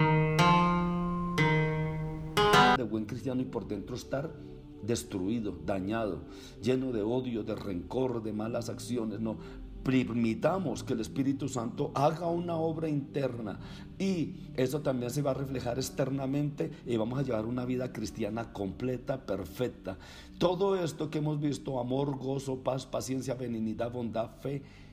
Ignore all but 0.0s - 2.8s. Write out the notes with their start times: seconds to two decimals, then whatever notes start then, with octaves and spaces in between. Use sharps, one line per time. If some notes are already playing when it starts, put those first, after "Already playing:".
Already playing: D#3
0.39 F3
1.38 D#3
2.37 G#3
2.53 G3 B3